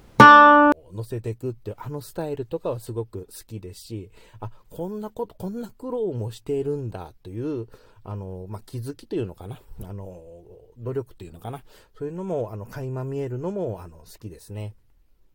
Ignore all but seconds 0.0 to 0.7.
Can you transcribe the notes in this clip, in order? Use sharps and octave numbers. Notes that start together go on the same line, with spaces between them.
D4